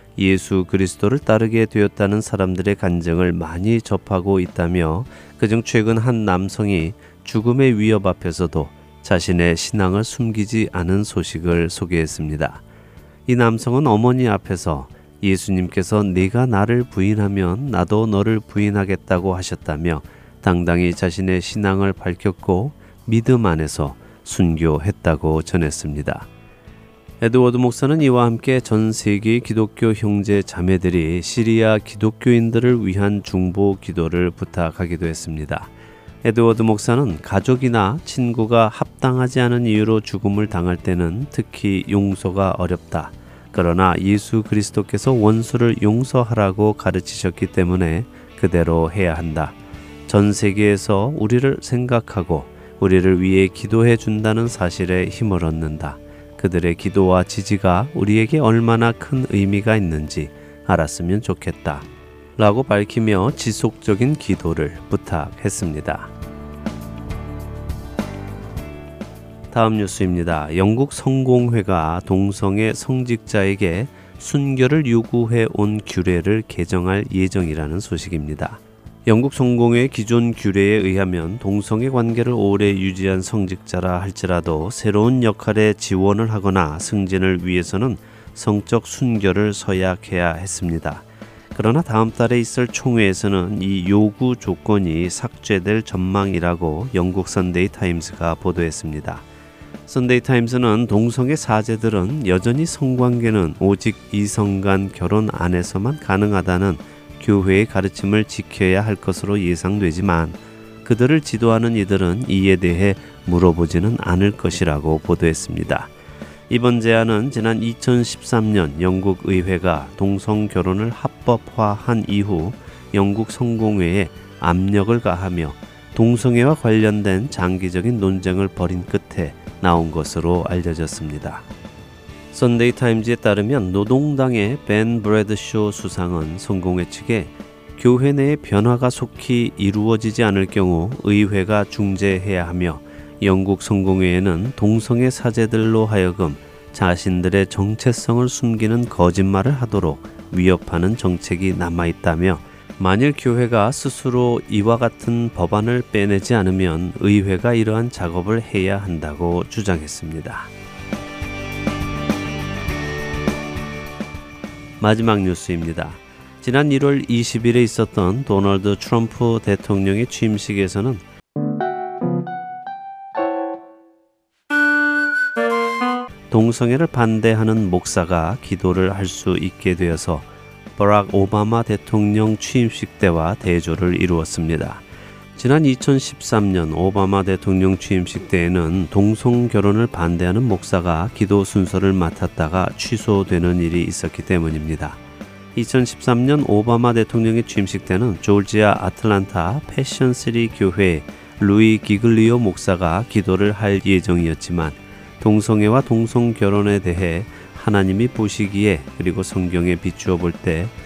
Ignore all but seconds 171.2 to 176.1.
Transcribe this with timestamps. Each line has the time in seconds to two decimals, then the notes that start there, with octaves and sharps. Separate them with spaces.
171.36 D3 A3 B3
171.60 F#4 E5 F#5 G5
172.01 C#3 F3 B3
172.27 F#5
172.67 G5
173.15 E4 C5 C#5 F#5 G5 A5
174.51 D4 F#6
175.37 A#3 D5
175.51 C6
175.81 B3